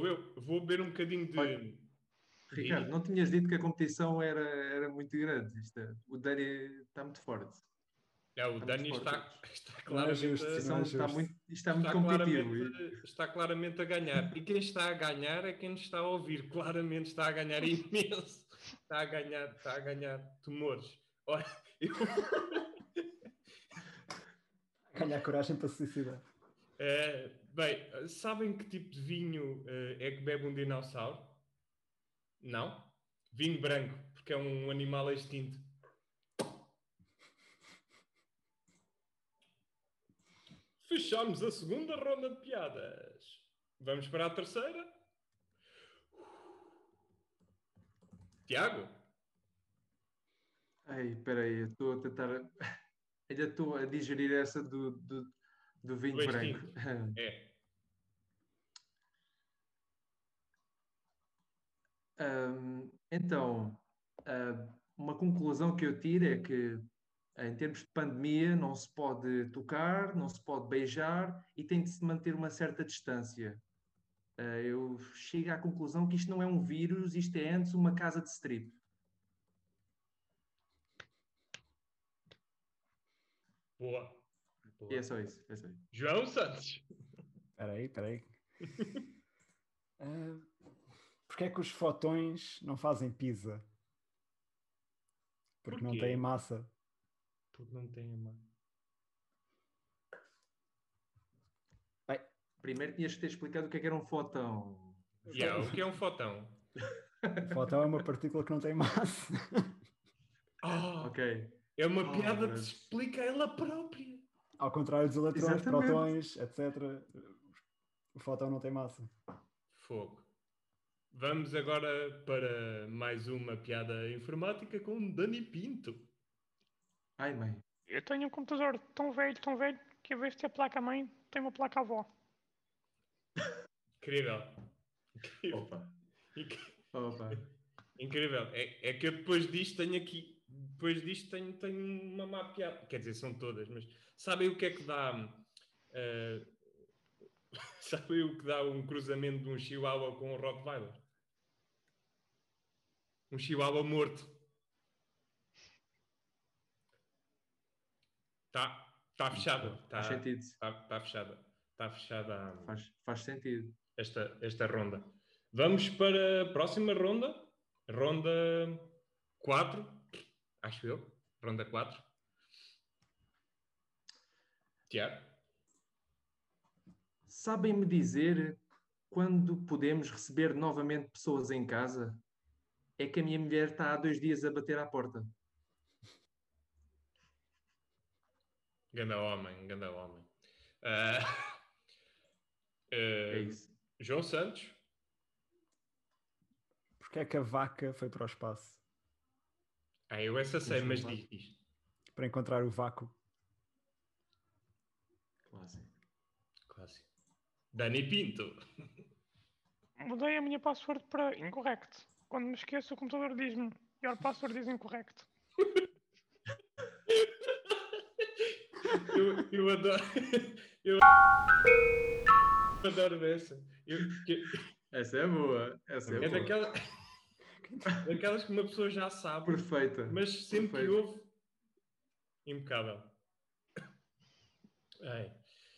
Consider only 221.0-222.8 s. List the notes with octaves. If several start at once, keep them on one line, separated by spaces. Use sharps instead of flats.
G5 G#5 C#6 F6 F#6
E6 F#6 G6
A#4 B4 C#7 D#7
C#6 E6 A6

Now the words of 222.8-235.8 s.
adoro essa. Eu, que- Essa é boa. Essa é, é boa. daquela, daquelas que uma pessoa já sabe, Perfeita. mas sempre que Perfeito. ouve, impecável. Ai,